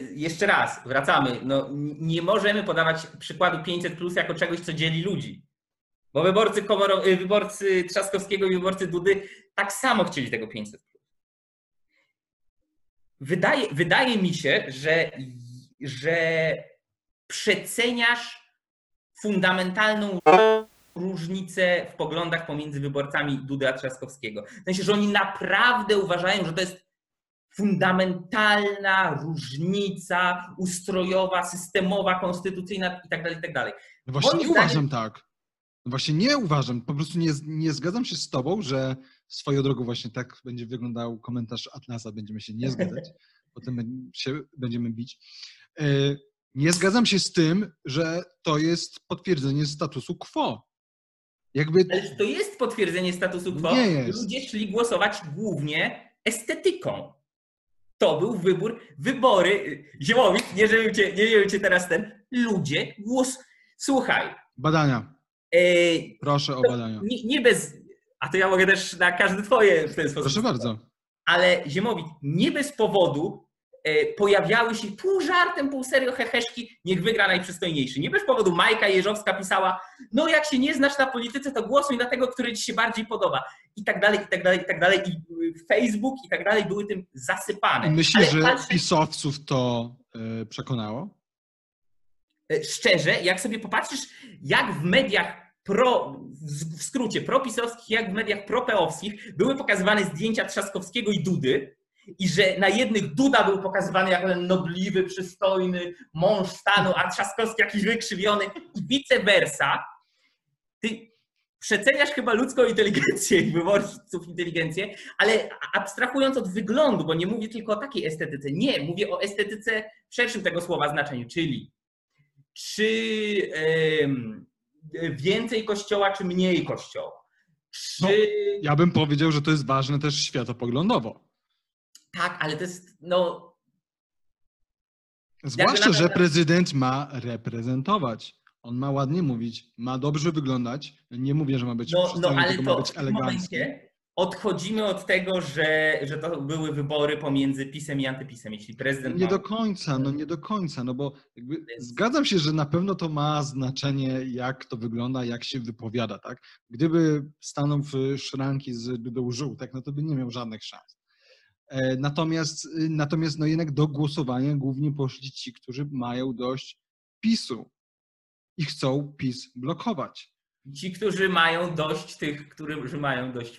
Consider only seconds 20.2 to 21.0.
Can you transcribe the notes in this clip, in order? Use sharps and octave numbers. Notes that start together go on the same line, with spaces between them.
D#3
F#3
A3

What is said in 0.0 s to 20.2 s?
jeszcze raz, wracamy. No, nie możemy podawać przykładu 500 plus jako czegoś, co dzieli ludzi. Bo wyborcy, Komoro, y, wyborcy Trzaskowskiego i wyborcy Dudy tak samo chcieli tego 500 plus. Wydaje, wydaje mi się, że, że przeceniasz fundamentalną